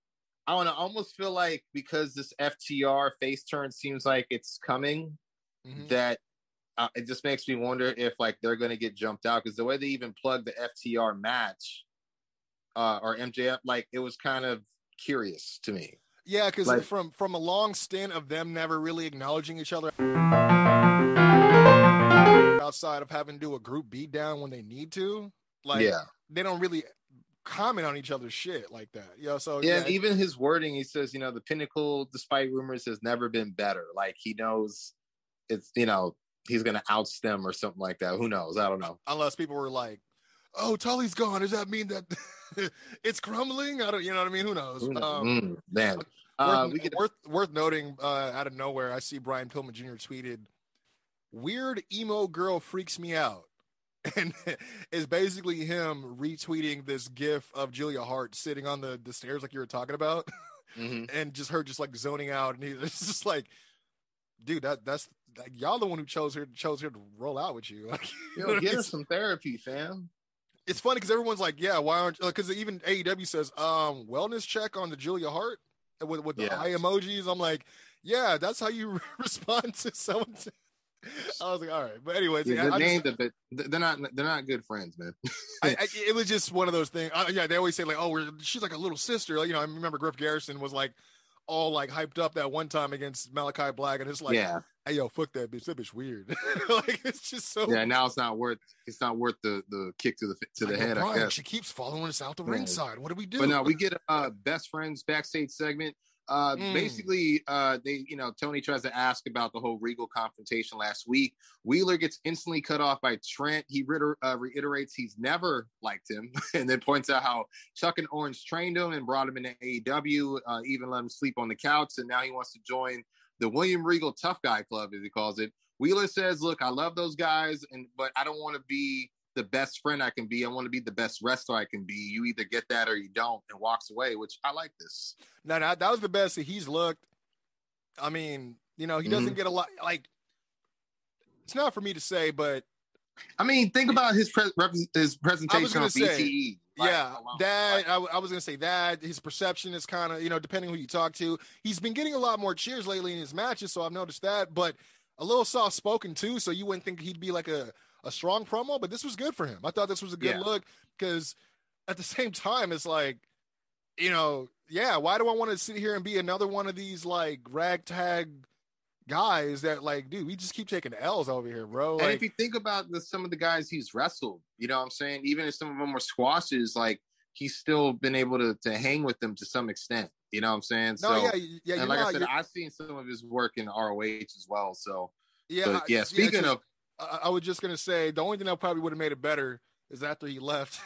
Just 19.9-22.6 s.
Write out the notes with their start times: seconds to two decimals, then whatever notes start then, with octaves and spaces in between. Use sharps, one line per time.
19.99 C3
20.15 E3
20.32 A#2 E5
20.49 F3
20.65 A#2 E5
20.83 F3
20.99 C3
21.16 E3 F4
21.29 C3 G4
21.42 G#4
21.49 E3 A#4
21.66 A#2 C5
21.83 F3
21.99 A#2
22.10 F4
22.16 F3 G4
22.26 G#4
22.33 C3 A#4